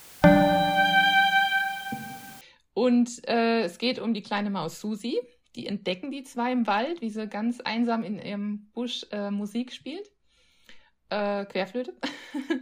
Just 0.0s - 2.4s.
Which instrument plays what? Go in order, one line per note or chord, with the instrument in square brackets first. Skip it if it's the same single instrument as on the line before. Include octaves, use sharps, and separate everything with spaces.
[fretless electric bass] F3 G3 [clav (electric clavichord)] D4 [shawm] G5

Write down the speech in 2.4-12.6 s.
Und äh, es geht um die kleine Maus Susi die entdecken die zwei im Wald, wie sie ganz einsam in ihrem Busch äh, Musik spielt. Äh, Querflöte.